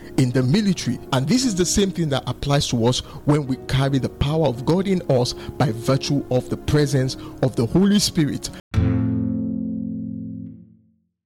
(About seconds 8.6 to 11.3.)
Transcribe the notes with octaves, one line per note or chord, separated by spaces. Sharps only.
F2 A2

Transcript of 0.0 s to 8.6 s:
in the military. And this is the same thing that applies to us when we carry the power of God in us by virtue of the presence of the Holy Spirit.